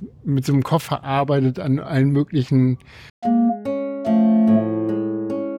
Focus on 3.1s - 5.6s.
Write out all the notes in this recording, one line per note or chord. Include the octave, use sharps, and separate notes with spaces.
G#3 A#3
C#4
F3 A3
A2
G#3
C#4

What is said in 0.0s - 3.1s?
mit so einem Koffer arbeitet an allen möglichen